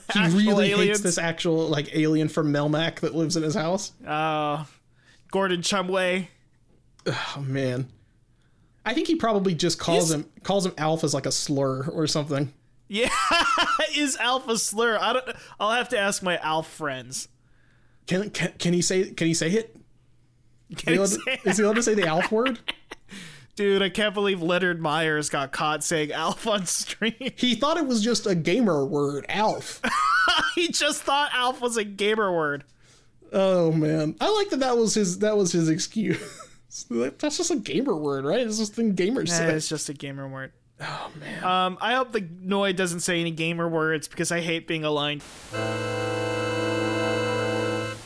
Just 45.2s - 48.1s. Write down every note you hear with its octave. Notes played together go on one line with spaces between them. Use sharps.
A2 D#4 E4 B4 C5 E6 F#6